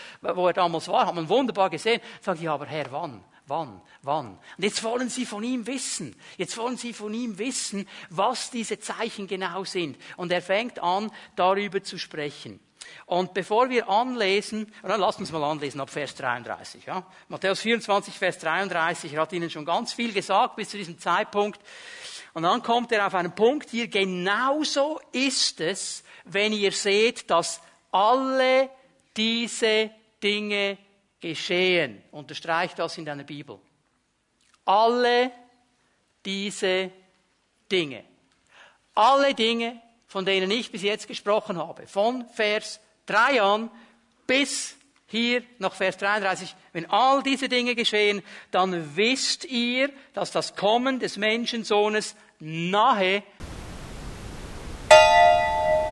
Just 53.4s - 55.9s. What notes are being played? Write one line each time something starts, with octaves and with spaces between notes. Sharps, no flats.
D#5 F5 A5 B6